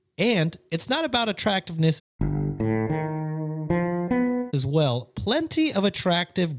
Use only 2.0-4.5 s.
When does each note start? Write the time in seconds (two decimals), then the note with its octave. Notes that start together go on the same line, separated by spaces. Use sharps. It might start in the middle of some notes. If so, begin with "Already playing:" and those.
2.21 G1
2.60 A2
2.90 D#3
3.70 F3
4.11 B3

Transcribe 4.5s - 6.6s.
as well. Plenty of attractive,